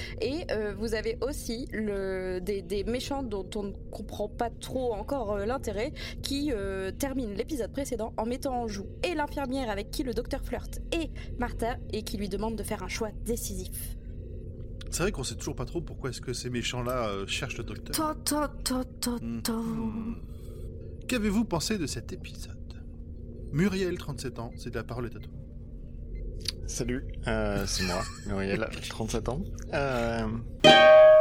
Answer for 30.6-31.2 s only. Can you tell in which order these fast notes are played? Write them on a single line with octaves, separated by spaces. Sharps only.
D#5 G5 C#5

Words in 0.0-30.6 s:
et euh, vous avez aussi le, des, des méchants dont on ne comprend pas trop encore euh, l'intérêt qui euh, terminent l'épisode précédent en mettant en joue et l'infirmière avec qui le docteur flirte et Martha et qui lui demande de faire un choix décisif. C'est vrai qu'on sait toujours pas trop pourquoi est-ce que ces méchants-là euh, cherchent le docteur. Mhm. Qu'avez-vous pensé de cet épisode? Muriel, 37 ans, c'est la parole est à toi. Salut, euh, c'est moi, Muriel, 37 ans. Euh,